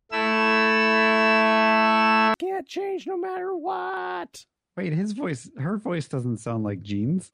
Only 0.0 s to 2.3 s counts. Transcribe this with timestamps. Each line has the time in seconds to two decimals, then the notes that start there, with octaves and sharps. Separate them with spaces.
0.12 A3 E4 E6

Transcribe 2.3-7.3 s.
can't change no matter what. Wait, his voice, her voice doesn't sound like Jean's.